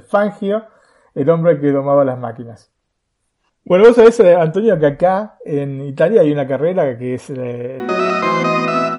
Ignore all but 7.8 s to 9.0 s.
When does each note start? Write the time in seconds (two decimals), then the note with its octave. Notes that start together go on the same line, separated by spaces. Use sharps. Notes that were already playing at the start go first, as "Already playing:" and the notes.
Already playing: A2 B3 F#4
7.88 F#3 D#5
7.99 E5
8.05 F#4 D#5
8.22 E3 C5
8.39 B3
8.44 D#5
8.56 B3
8.68 E5
8.73 B3